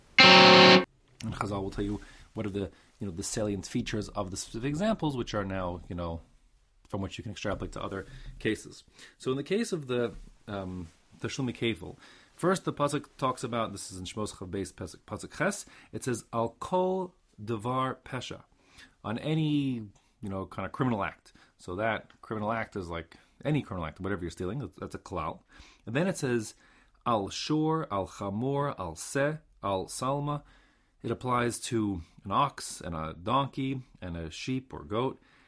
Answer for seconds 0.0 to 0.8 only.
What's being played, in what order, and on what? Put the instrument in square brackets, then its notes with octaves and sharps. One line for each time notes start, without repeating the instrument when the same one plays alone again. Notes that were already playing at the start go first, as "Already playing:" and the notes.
[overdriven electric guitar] F#3 C4